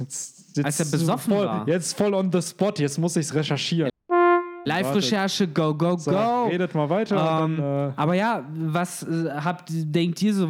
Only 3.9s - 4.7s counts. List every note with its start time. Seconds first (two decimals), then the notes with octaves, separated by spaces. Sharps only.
4.11 F4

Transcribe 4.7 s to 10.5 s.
Live-Recherche, go, go, So, go. redet mal weiter. Ähm, und dann, äh, aber ja, was äh, habt, denkt ihr so?